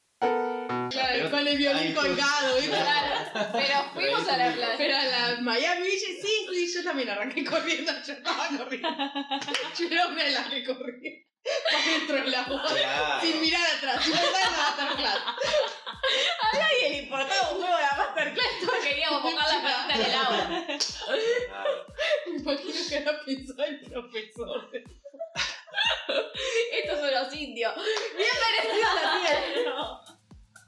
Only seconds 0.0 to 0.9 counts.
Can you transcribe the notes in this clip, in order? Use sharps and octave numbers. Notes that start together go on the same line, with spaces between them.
B3 A4 A#4 F#5
B2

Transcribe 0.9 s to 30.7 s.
claro, pero con el violín colgado, ¿viste? Claro. Pero fuimos a la playa. Pero a la Miami Beach, sí, sí, yo también arranqué corriendo, yo estaba corriendo. Yo de las que corría para dentro del agua. Claro. Sin mirar atrás, yo estaba en la masterclass. A nadie le importaba un huevo la masterclass, todos queríamos mojar la patita en el agua. Claro. Me imagino que era pensado el profesor. Estos son los indios. Bien merecido la tierra.